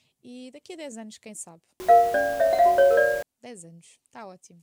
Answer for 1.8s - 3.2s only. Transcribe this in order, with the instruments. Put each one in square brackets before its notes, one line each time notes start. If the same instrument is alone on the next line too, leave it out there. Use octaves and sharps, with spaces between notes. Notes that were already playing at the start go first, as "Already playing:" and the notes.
Already playing: [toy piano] F#4
A#4 F5
C#4 D5
C#5 E5
F#5
F5
F#4
C#5
A#4
D5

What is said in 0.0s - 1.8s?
E daqui a 10 anos, quem sabe?